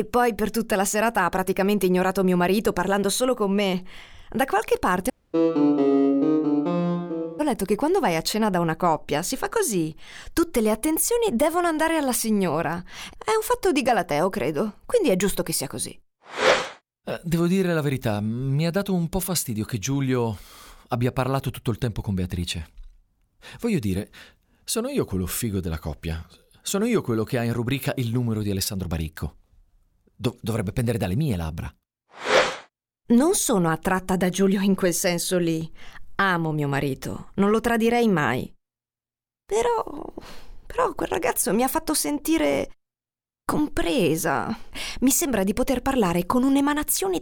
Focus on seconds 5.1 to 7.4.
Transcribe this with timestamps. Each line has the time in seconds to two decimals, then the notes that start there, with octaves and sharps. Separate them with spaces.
5.33 E3
5.55 D3
5.77 C#3
6.21 D#3
6.43 D3
6.65 F3
7.09 E3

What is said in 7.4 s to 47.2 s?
ho letto che quando vai a cena da una coppia si fa così. Tutte le attenzioni devono andare alla signora. È un fatto di Galateo, credo. Quindi è giusto che sia così. Eh, devo dire la verità, mi ha dato un po' fastidio che Giulio abbia parlato tutto il tempo con Beatrice. Voglio dire, sono io quello figo della coppia. Sono io quello che ha in rubrica il numero di Alessandro Baricco. Do- dovrebbe pendere dalle mie labbra. Non sono attratta da Giulio in quel senso lì. Amo mio marito, non lo tradirei mai. Però. però quel ragazzo mi ha fatto sentire compresa. Mi sembra di poter parlare con un'emanazione